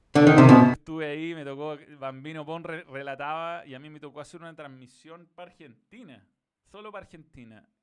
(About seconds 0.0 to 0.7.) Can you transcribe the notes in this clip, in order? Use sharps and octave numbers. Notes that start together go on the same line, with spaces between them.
D3
D#3
C3
B2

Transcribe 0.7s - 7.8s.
estuve ahí, me tocó, Bambino Pon relataba y a mí me tocó hacer una transmisión para Argentina, solo para Argentina,